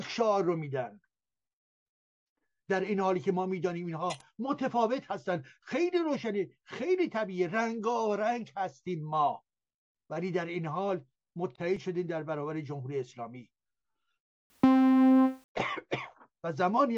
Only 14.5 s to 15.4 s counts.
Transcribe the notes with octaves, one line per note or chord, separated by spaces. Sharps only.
C4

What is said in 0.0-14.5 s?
شعار رو میدن. در این حالی که ما می‌دانیم اینها متفاوت هستند خیلی روشنی خیلی طبیعی. رنگ هستیم ما. ولی در این حال متحد شدیم در برابر جمهوری اسلامی.